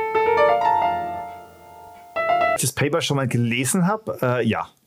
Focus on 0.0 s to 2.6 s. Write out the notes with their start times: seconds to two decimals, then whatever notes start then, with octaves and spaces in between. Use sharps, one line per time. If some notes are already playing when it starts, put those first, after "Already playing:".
Already playing: A4
0.15 A4
0.26 A#4
0.37 D5
0.49 F5
0.61 A#5
0.65 A5
0.82 F5
2.16 E5
2.29 F5
2.41 E5